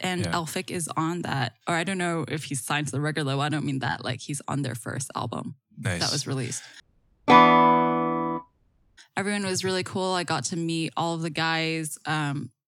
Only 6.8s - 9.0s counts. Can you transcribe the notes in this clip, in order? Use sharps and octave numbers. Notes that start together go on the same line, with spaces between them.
E3 B3 D4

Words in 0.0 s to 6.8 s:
And Yeah. Elphick is on that. Or I don't know if he's signed to the record label. I don't mean that. Like he's on their first album. Nice. that was released.